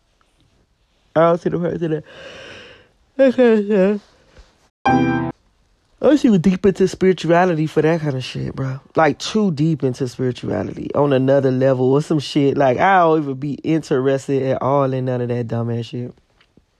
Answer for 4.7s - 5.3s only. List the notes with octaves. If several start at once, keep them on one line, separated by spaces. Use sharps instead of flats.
E2 C3 E3 G5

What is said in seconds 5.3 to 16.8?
I see deep into spirituality for that kind of shit, bro. Like too deep into spirituality on another level or some shit. Like I don't even be interested at all in none of that dumbass shit.